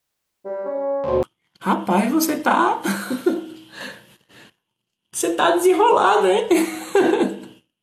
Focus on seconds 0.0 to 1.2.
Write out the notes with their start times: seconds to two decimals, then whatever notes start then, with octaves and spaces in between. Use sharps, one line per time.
0.45 G3
0.65 C#4
1.04 D2 B2 C5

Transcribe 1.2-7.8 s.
Rapaz, você tá. você tá desenrolado, hein?